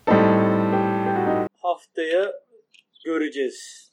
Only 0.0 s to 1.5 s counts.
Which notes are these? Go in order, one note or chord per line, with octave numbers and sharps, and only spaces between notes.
A2 G3 C4 D#4 A4
G4
G4
F#4
D#4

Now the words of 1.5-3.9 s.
haftaya göreceğiz